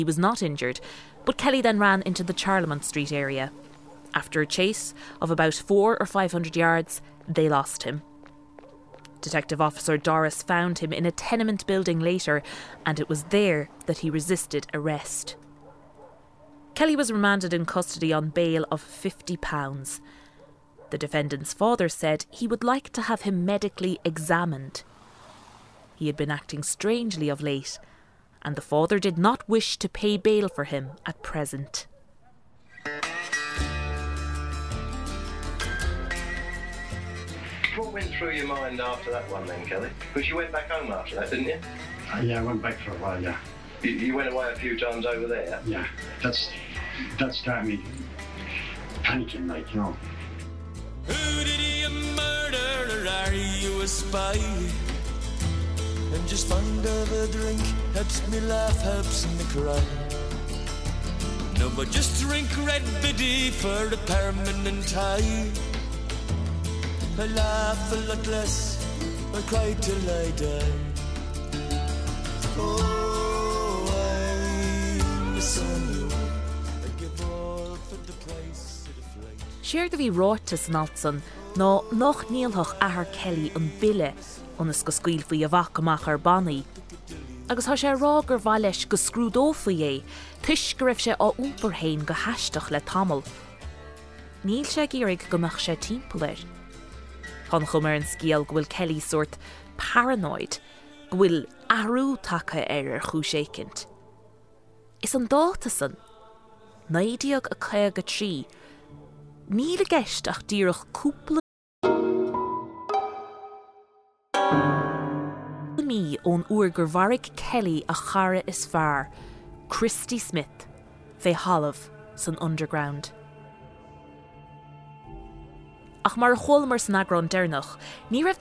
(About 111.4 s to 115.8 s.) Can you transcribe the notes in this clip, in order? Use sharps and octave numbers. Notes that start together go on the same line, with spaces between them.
G#3 A#3 D#4 E4 F#4
B5
G#4 G5
G3 C#4
G#1 D3 F#5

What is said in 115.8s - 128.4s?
mí ón uair gur bharric Kelly a chara is fearr, Christy Smith, fé halamh san underground. Ach mar cholamar san agrán dénach, ní raibh